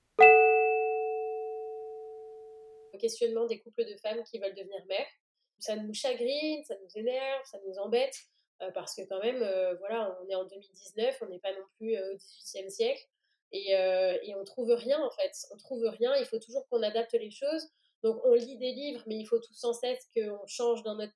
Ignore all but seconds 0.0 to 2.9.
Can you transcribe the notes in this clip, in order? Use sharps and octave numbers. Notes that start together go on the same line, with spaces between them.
A4 F#5 E7